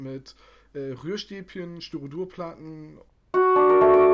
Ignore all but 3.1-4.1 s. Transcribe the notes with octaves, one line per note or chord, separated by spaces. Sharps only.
F#4
D4
A#4
A3
D6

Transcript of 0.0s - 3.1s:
mit äh, Rührstäbchen, Styrodurplatten,